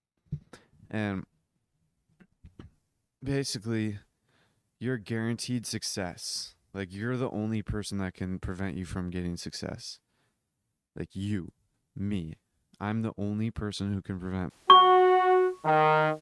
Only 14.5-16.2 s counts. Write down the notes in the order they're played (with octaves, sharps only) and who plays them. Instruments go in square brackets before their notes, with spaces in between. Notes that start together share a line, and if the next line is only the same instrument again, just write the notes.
[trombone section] F#4 [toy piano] C#6
[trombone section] D#3